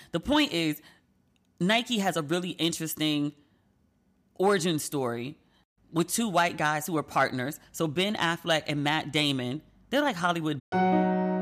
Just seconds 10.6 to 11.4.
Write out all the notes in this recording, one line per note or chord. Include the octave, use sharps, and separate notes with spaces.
F#3 F#5
D#4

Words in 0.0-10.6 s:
The point is Nike has a really interesting origin story with two white guys who are partners. So Ben Affleck and Matt Damon, they're like Hollywood